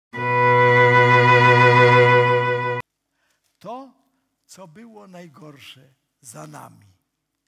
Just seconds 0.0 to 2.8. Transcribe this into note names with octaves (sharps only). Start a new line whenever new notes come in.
B2 B4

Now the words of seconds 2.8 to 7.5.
To, co było najgorsze za nami,